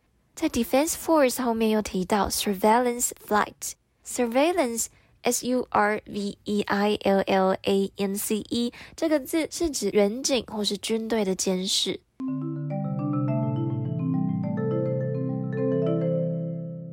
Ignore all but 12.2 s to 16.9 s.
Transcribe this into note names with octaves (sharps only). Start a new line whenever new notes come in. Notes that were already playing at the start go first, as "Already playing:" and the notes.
Already playing: C4
D3
E4
D3
G3 D5
C3
D4
C3
A3 E5
A2
E4
A2
E3
C4
G3
A2
A3 D5
C3 A4
E4 C5
C3 C5
E3 A4
C4
G3
C3
A4
C4 C5
E3 A4
E5
E4 D5
E3 C5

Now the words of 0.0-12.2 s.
在 defense force 后面又提到 surveillance flight，surveillance s u r v e i l l a n c e 这个字是指远景或是军队的监视。